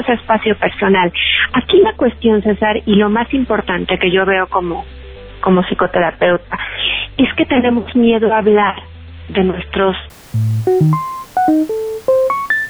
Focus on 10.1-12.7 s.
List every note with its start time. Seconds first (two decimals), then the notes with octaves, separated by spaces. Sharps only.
10.34 A2
10.67 F#4
10.81 D#3
10.93 C6
11.37 F#5
11.48 D#4
11.69 A4
12.08 C5
12.30 C#6
12.50 A6